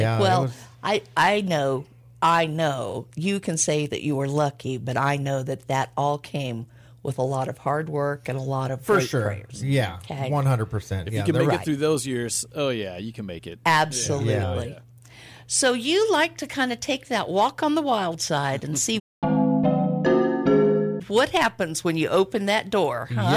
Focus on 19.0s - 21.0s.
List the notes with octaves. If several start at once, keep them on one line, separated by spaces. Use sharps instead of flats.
D#3 G#3 C4
D#3 F#3 A#3
A#3 C#4 F#4 C5
D#3 G#3 C#4 G#4 C5